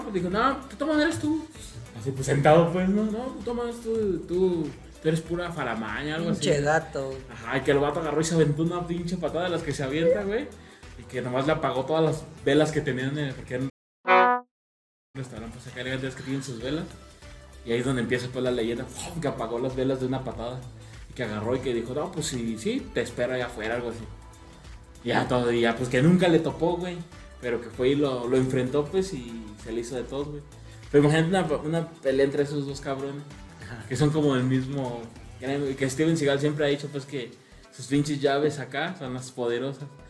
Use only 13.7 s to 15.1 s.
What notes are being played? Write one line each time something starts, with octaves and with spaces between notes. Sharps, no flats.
F#3 B3